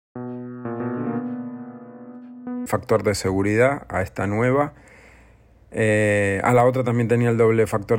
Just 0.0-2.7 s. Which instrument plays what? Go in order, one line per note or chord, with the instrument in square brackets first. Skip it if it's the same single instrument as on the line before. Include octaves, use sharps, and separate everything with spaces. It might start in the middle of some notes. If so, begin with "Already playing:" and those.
[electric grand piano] B2
A#2
B2
D3
A#3
B3
B3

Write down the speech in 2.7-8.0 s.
factor de seguridad a esta nueva. Eh, a la otra también tenía el doble factor